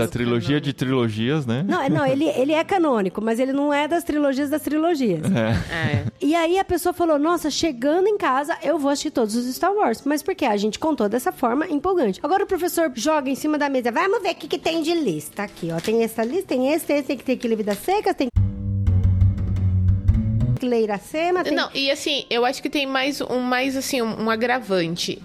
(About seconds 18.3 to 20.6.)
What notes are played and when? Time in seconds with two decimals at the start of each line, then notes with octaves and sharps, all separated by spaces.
18.36 G2
18.87 F#2
19.03 F#2
19.21 G2
19.38 F#2
19.47 G2
19.56 F#2
19.88 G2
20.08 G2
20.14 A2
20.40 B2